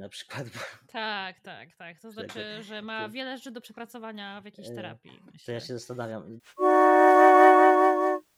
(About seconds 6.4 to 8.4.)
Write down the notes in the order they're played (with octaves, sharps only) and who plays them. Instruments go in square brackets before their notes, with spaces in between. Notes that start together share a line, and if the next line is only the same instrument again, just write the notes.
[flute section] D#4 F#4 D5 C#6